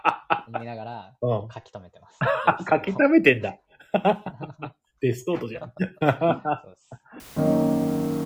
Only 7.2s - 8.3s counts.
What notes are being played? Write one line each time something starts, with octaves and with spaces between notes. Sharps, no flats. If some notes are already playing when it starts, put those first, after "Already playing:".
G#1 F#2 D#3 A#3 D#4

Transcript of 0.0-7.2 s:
思いながらうん書き留めてます。書き溜めてんだ。ベストートじゃん。そうです。